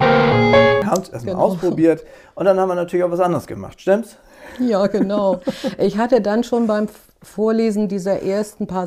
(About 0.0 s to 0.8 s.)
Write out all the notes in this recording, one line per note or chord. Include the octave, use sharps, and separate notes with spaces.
D2 A#3 B4 C5 G5
A#2 G#4
C#5